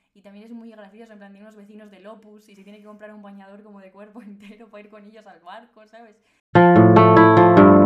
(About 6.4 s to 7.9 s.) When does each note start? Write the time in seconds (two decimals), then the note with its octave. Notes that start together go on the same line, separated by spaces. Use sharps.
6.55 F3
6.76 A2
6.96 A3
7.16 E4
7.37 F3
7.57 G2